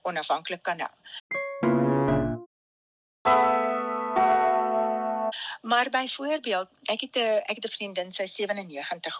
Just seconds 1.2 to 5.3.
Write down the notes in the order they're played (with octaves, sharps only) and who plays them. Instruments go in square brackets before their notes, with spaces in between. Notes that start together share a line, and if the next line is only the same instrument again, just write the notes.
[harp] C#5 C7
[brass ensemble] C#3 [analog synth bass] A#3 [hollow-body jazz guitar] B3 E4 [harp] F4
[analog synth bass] G1 [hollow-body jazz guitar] A#2 D4 E5
[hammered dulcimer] A3 B3 E5
A3 F#4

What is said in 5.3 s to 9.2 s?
Maar byvoorbeeld, ek het 'n ek het 'n vriendin, sy 97